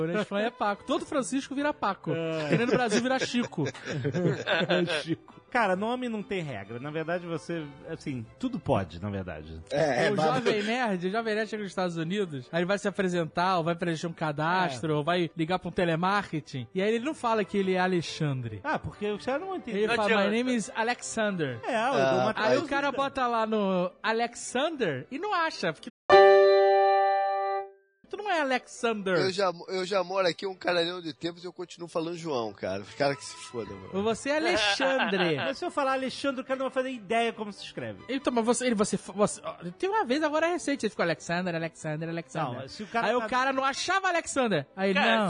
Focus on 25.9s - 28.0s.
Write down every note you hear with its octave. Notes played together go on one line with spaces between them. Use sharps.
G4 D5